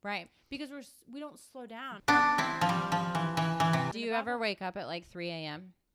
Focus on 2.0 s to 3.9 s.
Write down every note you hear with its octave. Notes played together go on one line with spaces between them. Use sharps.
B3 D4
C4 E4
F3
G3
F3
E3
E3
E3
C3